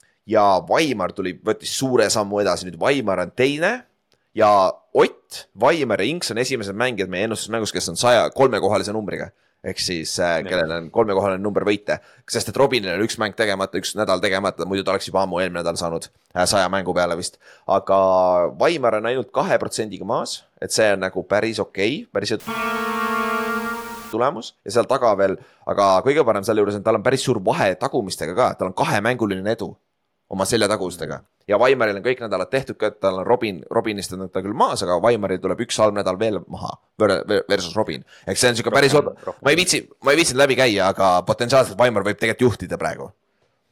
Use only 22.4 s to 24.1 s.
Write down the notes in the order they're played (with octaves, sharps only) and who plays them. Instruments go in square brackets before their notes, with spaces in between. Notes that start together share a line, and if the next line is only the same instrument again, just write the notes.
[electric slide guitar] A3 [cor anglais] A#3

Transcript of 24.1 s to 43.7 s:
tulemus. Ja seal taga veel, aga kõige parem selle juures on, tal on päris suur vahe tagumistega ka, tal on kahemänguline edu oma seljatagustega ja Vaimaril on kõik nädalad tehtud ka, et tal on Robin, Robinist on ta küll maas, aga Vaimaril tuleb üks halb nädal veel maha versus Robin. eks see on sihuke päris, ma ei viitsi, ma ei viitsinud läbi käia, aga potentsiaalselt Vaimar võib tegelikult juhtida praegu.